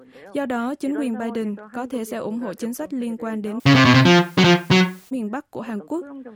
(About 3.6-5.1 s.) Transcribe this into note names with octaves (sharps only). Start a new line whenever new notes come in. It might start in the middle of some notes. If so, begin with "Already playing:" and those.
C#3
C3
B2
C3
F3
F#3
F3
F#3